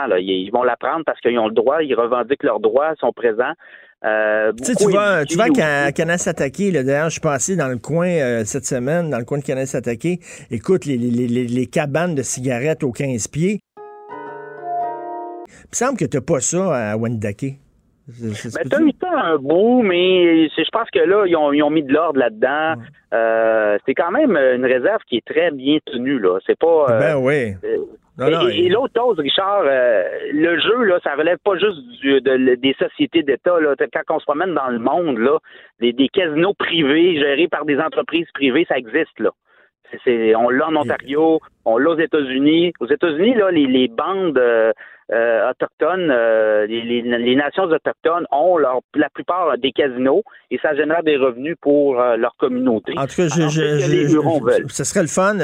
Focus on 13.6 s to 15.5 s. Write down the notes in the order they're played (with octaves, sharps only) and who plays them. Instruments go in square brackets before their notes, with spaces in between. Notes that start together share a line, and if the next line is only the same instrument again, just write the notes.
[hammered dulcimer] G#4
D3 B4 A#5
D3 A4
F4
D#4 A#4 F5